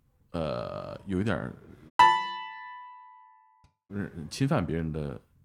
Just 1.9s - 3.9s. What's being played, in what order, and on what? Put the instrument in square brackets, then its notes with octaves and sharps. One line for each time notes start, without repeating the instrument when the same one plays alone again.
[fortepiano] A5 B5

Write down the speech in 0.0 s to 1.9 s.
呃有一点